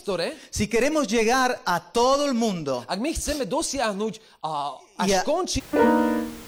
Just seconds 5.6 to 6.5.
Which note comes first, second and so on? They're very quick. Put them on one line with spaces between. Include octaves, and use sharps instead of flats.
D4 B4 A#4 A#3 D#4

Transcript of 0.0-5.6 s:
si queremos llegar a todo el mundo y a,